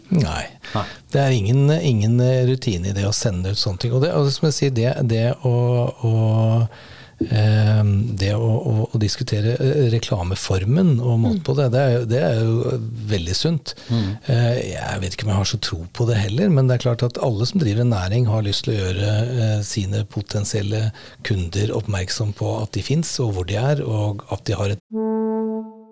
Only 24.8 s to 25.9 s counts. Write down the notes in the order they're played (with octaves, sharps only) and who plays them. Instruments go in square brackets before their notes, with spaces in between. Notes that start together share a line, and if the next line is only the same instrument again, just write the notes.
[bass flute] A3